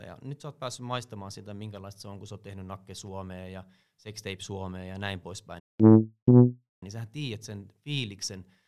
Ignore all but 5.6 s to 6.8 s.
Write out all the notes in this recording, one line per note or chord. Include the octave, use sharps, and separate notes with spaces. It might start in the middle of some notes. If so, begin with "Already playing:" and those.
A2
B2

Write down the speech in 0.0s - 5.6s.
Ja nyt sä oot päässyt maistamaan sitä, minkälaista se on, kun sä oot tehnyt Nakke Suomeen ja Sextape Suomeen ja näin poispäin.